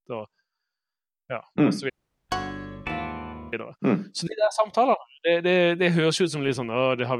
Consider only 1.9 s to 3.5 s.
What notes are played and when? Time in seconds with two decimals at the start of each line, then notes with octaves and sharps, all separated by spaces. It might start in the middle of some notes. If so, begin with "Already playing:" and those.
2.32 G1 D3 F#4 C#5
2.87 D#2 G#2 E3 F4 F#5 A5 D6